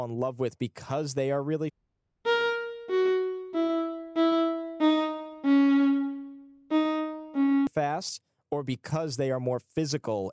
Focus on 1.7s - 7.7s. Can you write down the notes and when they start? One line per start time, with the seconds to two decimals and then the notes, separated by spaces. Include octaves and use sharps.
2.26 A#4
2.90 F#4
3.54 E4
4.16 E4
4.81 D#4
5.44 C#4
6.71 D#4
7.35 C#4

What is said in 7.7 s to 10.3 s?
fast or because they are more physical